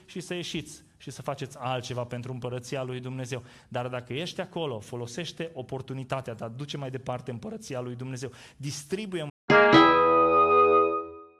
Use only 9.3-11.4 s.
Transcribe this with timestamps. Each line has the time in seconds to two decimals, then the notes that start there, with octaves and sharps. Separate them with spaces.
9.50 G#3 A#3 G#4
9.73 E2 E4 E5 G5 D#6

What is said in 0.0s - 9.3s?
și să ieșiți și să faceți altceva pentru împărăția lui Dumnezeu. Dar dacă ești acolo, folosește oportunitatea ta, duce mai departe împărăția lui Dumnezeu, distribuie un